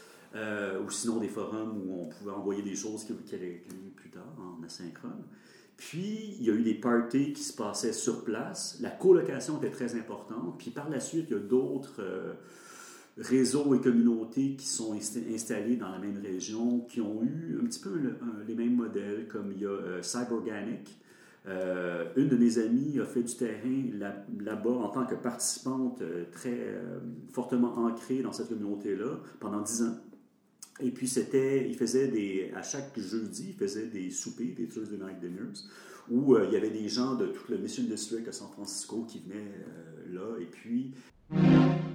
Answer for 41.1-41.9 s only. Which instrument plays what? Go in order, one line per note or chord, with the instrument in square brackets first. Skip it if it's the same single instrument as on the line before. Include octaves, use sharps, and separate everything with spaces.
[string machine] D#3 F#3 C4 F4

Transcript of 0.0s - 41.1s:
Euh, ou sinon des forums où on pouvait envoyer des choses qui, qui allaient être plus tard en asynchrone. Puis, il y a eu des parties qui se passaient sur place. La colocation était très importante. Puis, par la suite, il y a d'autres euh, réseaux et communautés qui sont inst- installés dans la même région, qui ont eu un petit peu les mêmes modèles, comme il y a euh. Euh, une de mes amies a fait du terrain là- là-bas en tant que participante euh, très euh, fortement ancrée dans cette communauté-là pendant dix ans. Et puis, c'était, il faisait des, à chaque jeudi, il faisait des soupers, des Thursday Night Dinners, où euh, il y avait des gens de tout le Mission District à San Francisco qui venaient euh, là. Et puis,